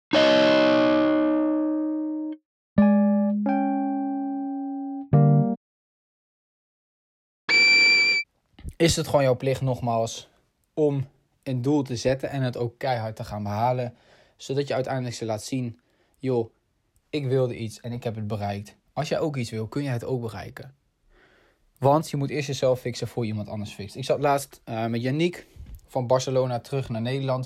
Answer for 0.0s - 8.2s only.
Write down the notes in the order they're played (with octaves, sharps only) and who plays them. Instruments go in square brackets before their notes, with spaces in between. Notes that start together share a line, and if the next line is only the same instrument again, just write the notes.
[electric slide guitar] D#4 C#5 D#5
[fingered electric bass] G#3 [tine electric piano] D5 G#5
[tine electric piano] C#4 G5
[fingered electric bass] D3 [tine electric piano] G3 A#3
[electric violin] D7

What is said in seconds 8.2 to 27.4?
is het gewoon jouw plicht nogmaals om een doel te zetten en het ook keihard te gaan behalen, zodat je uiteindelijk ze laat zien, joh, ik wilde iets en ik heb het bereikt. Als jij ook iets wil, kun je het ook bereiken. Want je moet eerst jezelf fixen voor je iemand anders fixt. Ik zat laatst uh, met Yannick van Barcelona terug naar Nederland.